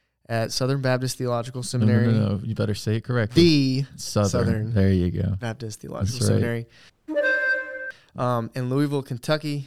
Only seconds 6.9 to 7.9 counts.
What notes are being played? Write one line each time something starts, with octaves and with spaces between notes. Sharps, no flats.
D#4
D5
C5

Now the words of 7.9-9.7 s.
um, in Louisville, Kentucky.